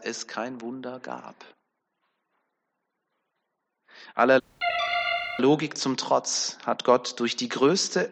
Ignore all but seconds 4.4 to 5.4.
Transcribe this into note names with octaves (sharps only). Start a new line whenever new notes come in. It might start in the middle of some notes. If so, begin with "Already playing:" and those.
F5
E5
D6
F5